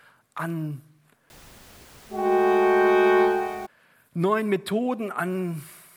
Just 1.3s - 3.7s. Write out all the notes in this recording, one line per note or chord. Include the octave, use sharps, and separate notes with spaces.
G#3 A3 F#4 G5